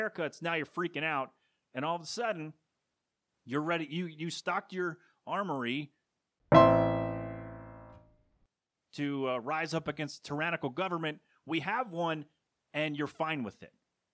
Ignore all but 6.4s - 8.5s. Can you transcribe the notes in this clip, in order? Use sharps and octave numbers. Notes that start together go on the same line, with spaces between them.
A1 C4 E5 C6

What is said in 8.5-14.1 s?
to uh, rise up against tyrannical government. We have one, and you're fine with it.